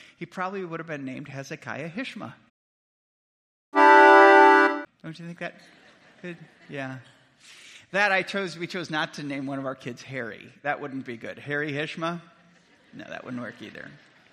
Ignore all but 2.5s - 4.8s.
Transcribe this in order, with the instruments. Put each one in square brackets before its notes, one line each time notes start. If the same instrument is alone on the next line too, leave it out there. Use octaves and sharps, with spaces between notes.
[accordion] D4 E4 G4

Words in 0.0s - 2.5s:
he probably would have been named Hezekiah Hishma.